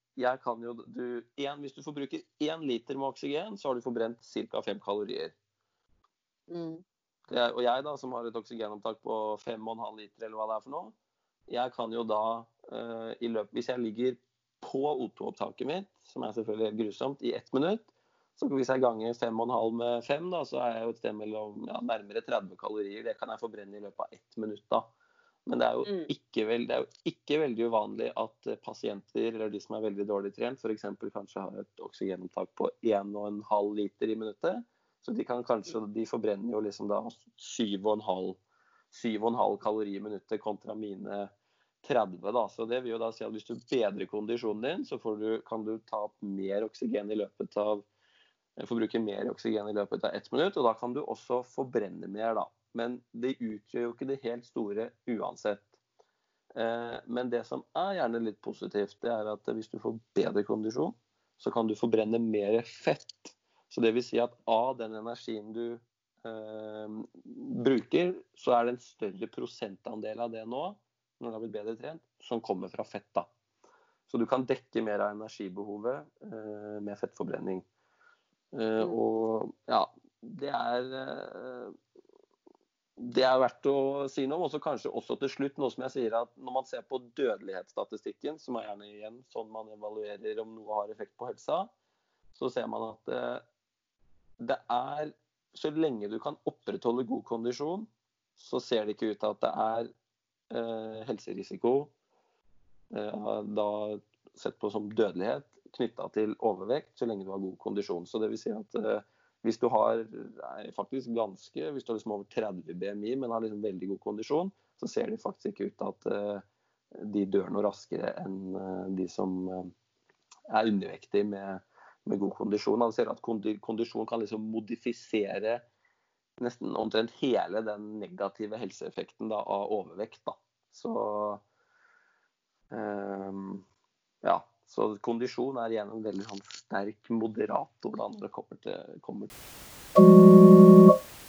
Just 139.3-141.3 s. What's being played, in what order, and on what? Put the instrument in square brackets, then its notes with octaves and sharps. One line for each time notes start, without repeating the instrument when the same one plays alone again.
[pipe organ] F3 G3 G#3 F#4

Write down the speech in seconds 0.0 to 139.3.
jeg kan jo, du, en, Hvis du forbruker én liter med oksygen, så har du forbrent ca. fem kalorier. Mm. Jeg, og jeg, da, som har et oksygenopptak på 5,5 liter, eller hva det er for noe, jeg kan jo da uh, i løpet Hvis jeg ligger på O2-opptaket mitt, som er selvfølgelig helt grusomt, i ett minutt, så hvis jeg ganger 5,5 med 5, da, så er jeg jo et sted mellom ja, nærmere 30 kalorier. Det kan jeg forbrenne i løpet av ett minutt. da. Men det er, jo mm. ikke, veld, det er jo ikke veldig uvanlig at eh, pasienter eller de som er veldig dårlig trent, f.eks. kanskje har et oksygenopptak på 1,5 liter i minuttet. Så de kan kanskje, de forbrenner jo liksom da 7,5 kalori i minuttet kontra mine 30. da, så Det vil jo da si at hvis du bedrer kondisjonen din, så du, kan du ta opp mer oksygen i løpet av forbruke mer oksygen i løpet av ett minutt, og da kan du også forbrenne mer. da. Men det utgjør jo ikke det helt store uansett. Eh, men det som er gjerne litt positivt, det er at hvis du får bedre kondisjon, så kan du forbrenne mer fett. Så det vil si at av den energien du eh, bruker, så er det en større prosentandel av det nå, når du har blitt bedre trent, som kommer fra fett. da. Så du kan dekke mer av energibehovet eh, med fettforbrenning. Eh, mm. og ja, det er eh, det er verdt å si noe om. Og kanskje også til slutt noe som jeg sier at når man ser på dødelighetsstatistikken, som er gjerne igjen sånn man evaluerer om noe har effekt på helsa, så ser man at eh, det er Så lenge du kan opprettholde god kondisjon, så ser det ikke ut til at det er eh, helserisiko, eh, da sett på som dødelighet, knytta til overvekt, så lenge du har god kondisjon. Så det vil si at eh, hvis du har nei, faktisk ganske, hvis du har liksom over 30 BMI, men har liksom veldig god kondisjon, så ser det faktisk ikke ut til at eh, de dør noe raskere enn uh, de som uh, er undervektige med med god kondisjon. Han ser at kondisjon kan liksom modifisere nesten omtrent hele den negative helseeffekten da, av overvekt. Da. Så um, ja. Så kondisjon er igjen en veldig sånn, sterk moderator da, når det kommer til, kommer